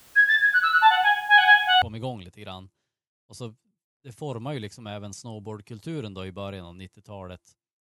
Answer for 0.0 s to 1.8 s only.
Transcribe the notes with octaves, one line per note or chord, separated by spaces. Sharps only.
G#6
A6
G#6
F#6
E6
F#6
A5
F#5
G#5
G#5
F#5
G#5
F#5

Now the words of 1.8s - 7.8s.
kom igång lite grann. Och så, det formar ju liksom även snowboardkulturen då i början av 90-talet.